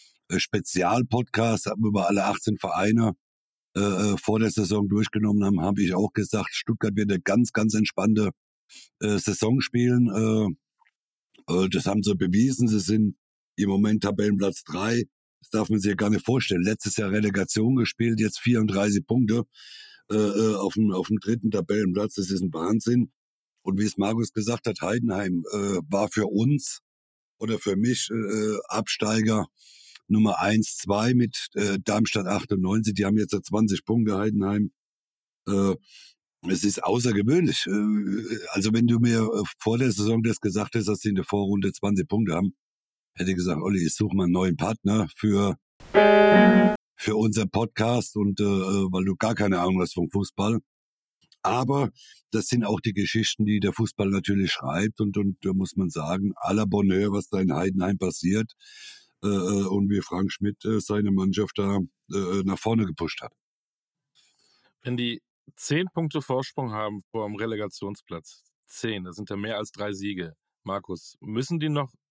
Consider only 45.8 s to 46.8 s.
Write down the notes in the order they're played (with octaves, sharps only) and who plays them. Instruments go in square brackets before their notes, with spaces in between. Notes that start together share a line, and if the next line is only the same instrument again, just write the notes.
[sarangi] G#3 [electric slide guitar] G4 C#5 D5
[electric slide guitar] F#3 G3 A#3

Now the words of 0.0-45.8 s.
Spezialpodcast über alle 18 Vereine äh, äh, vor der Saison durchgenommen haben, habe ich auch gesagt, Stuttgart wird eine ganz, ganz entspannte äh, Saison spielen. Äh, äh, das haben sie bewiesen. Sie sind im Moment Tabellenplatz drei. Das darf man sich ja gar nicht vorstellen. Letztes Jahr Relegation gespielt, jetzt 34 Punkte äh, äh, auf, dem, auf dem dritten Tabellenplatz. Das ist ein Wahnsinn. Und wie es Markus gesagt hat, Heidenheim äh, war für uns oder für mich äh, Absteiger Nummer eins, zwei mit äh, Darmstadt 98. Die haben jetzt 20 Punkte Heidenheim. Äh, es ist außergewöhnlich. Äh, also wenn du mir äh, vor der Saison das gesagt hättest, dass sie in der Vorrunde 20 Punkte haben, hätte ich gesagt, Olli, ich suche mal einen neuen Partner für